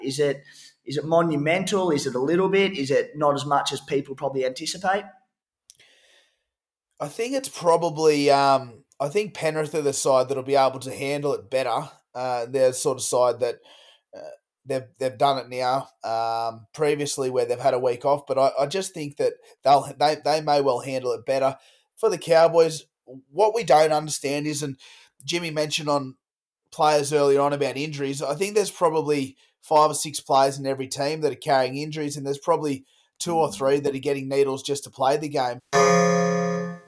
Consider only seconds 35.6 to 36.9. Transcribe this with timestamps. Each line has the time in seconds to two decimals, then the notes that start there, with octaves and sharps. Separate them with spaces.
35.73 C#3 F3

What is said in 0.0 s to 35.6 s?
Is it is it monumental? Is it a little bit? Is it not as much as people probably anticipate? I think it's probably. Um, I think Penrith are the side that'll be able to handle it better. Uh, they're the sort of side that uh, they've they've done it now. Um, previously, where they've had a week off, but I, I just think that they'll they, they may well handle it better. For the Cowboys, what we don't understand is, and Jimmy mentioned on players earlier on about injuries. I think there's probably five or six players in every team that are carrying injuries, and there's probably two or three that are getting needles just to play the game.